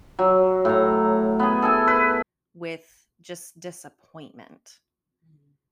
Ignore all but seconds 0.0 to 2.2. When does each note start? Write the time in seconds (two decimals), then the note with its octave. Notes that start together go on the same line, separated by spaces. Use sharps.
0.19 F#3
0.65 A2 A#5
1.39 B3 G#4
1.62 A4 E5 G#5
1.88 B4